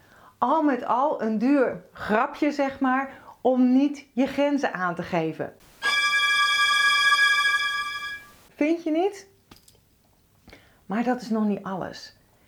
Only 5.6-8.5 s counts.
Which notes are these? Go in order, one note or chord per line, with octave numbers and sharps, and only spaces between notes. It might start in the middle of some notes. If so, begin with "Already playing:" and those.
D6 G#6